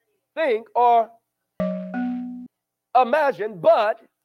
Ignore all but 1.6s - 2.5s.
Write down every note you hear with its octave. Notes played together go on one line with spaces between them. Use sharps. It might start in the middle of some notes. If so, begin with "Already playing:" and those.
Already playing: F#3 D#5
B3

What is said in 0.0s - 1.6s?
think or